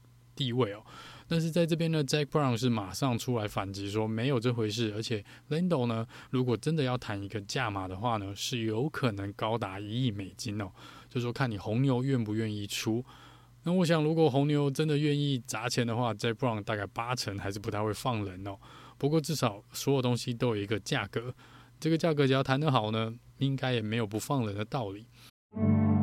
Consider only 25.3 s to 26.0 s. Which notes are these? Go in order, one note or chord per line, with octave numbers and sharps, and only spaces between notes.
G2 D3 G3 A3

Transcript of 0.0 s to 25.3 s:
地位哦。但是在这边呢，Jack Brown 是马上出来反击说没有这回事，而且 Lando 呢，如果真的要谈一个价码的话呢，是有可能高达一亿美金哦。就说看你红牛愿不愿意出。那我想，如果红牛真的愿意砸钱的话，Jack Brown 大概八成还是不太会放人哦。不过至少所有东西都有一个价格，这个价格只要谈得好呢，应该也没有不放人的道理。